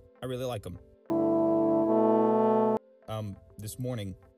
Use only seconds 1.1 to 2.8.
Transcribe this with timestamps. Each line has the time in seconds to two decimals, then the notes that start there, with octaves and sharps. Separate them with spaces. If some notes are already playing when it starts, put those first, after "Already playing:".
Already playing: G2 D3 A3 E4
1.87 B2 A3